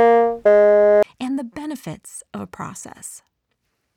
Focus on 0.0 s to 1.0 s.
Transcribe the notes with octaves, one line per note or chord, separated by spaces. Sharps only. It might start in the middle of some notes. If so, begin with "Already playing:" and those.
Already playing: A#3
G#3